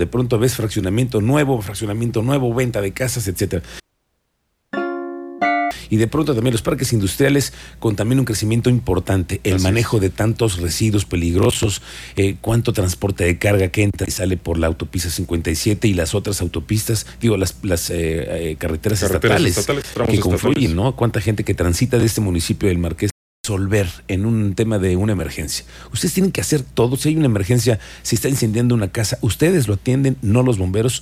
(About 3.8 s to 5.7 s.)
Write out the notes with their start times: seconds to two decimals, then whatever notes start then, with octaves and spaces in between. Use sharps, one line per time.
4.73 C#4 F4 A6
5.41 D4 F5 B6 C#7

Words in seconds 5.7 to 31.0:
Y de pronto también los parques industriales con también un crecimiento importante. El manejo de tantos residuos peligrosos, eh, cuánto transporte de carga que entra y sale por la autopista 57 y las otras autopistas, digo, las, las eh, carreteras estatales, que confluyen, ¿no? Cuánta gente que transita de este municipio del Marqués resolver en un tema de una emergencia. Ustedes tienen que hacer todo. Si hay una emergencia, si está incendiando una casa, ustedes lo atienden, no los bomberos.